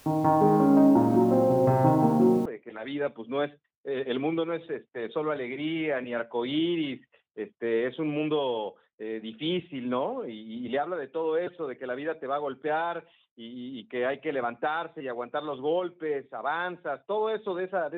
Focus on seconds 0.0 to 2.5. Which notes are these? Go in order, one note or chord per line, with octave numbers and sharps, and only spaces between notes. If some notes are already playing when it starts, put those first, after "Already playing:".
D#3
D#3
G#3
C#4
D#4
A#2
F#3
C4
C3
C3
D#3
A#3
F#3